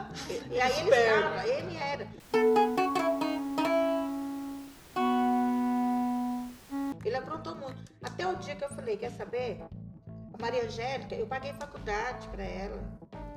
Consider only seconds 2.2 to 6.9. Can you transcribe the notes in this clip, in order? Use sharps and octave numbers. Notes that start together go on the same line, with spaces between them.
B3 A4
G#4
C#4 F#4
F#4
E4
D#4
D#4
E4
B3 F#4
C#4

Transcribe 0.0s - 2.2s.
E, e aí ele estava, ele era.